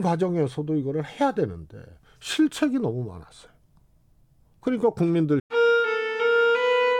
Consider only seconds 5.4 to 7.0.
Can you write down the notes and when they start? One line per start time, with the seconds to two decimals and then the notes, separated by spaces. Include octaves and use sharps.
5.51 A#4
5.86 A4
6.20 A#4
6.55 B4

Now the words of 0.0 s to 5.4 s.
과정에서도 이거를 해야 되는데 실책이 너무 많았어요. 그러니까 국민들